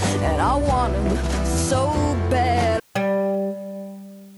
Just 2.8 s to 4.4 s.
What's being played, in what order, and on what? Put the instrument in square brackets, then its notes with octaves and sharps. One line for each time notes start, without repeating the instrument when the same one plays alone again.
[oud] G3